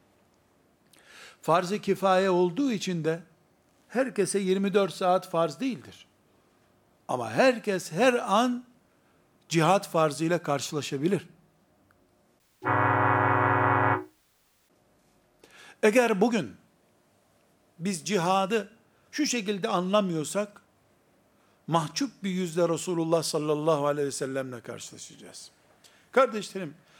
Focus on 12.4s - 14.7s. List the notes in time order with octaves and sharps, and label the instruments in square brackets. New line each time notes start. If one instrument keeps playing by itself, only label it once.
[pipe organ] G#2 B2 C#4